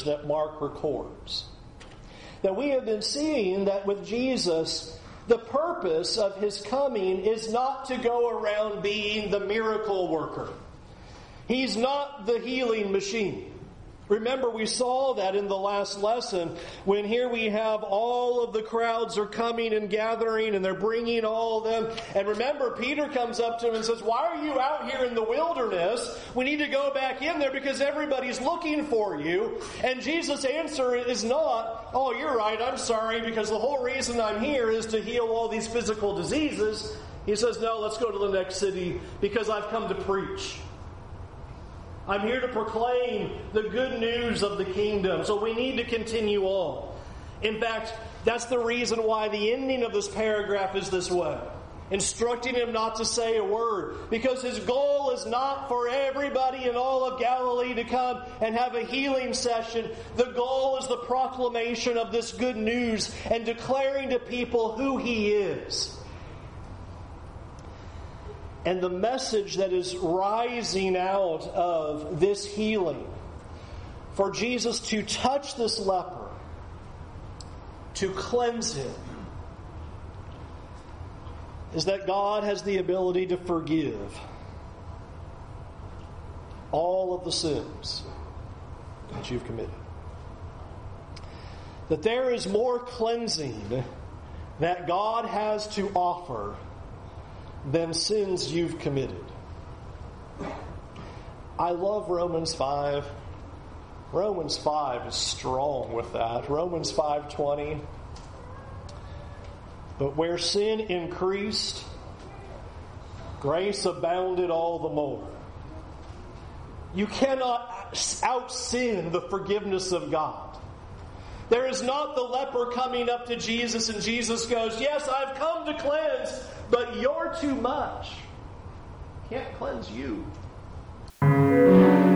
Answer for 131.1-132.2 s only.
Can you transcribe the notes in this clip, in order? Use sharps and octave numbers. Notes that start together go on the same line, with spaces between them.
C#3
B3
F#3
D4